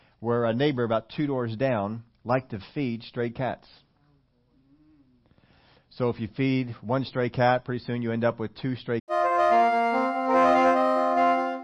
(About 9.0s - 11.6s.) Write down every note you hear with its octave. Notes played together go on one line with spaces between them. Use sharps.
F4 D#5
C5
F4
D#5
A#3 F5
A#3
C4
C4
A#4
F4 C5
D#5
C4 F5
C5
C4 D#5
F4
C4 F5
F4